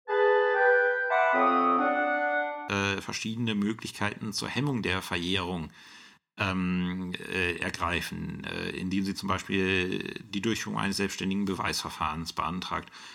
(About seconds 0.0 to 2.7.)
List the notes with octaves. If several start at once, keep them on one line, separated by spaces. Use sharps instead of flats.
G#4 B4 A5
B4 G5
E5 F#5 A5 B5 C6 D6
F2 C4 C#5 D#6
D4 F#5